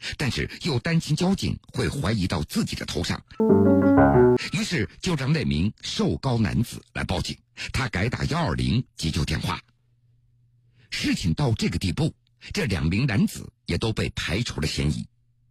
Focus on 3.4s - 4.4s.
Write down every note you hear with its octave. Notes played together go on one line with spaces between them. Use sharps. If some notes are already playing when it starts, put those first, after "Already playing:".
Already playing: A3
G2
C#4
C#4
C#2
B2